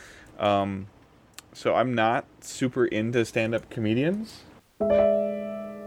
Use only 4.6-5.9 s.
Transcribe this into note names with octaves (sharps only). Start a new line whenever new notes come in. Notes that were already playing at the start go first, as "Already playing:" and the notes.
G#3 E5
D5
E5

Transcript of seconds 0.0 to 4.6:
Um, so I'm not super into stand-up comedians.